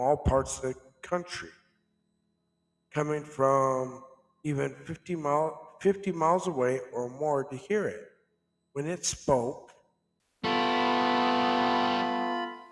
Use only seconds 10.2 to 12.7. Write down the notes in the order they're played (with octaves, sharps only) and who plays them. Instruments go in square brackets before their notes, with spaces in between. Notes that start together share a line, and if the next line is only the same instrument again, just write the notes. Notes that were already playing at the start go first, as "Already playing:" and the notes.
[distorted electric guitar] G3 E4 [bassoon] A3 [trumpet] B3 [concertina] F4 B5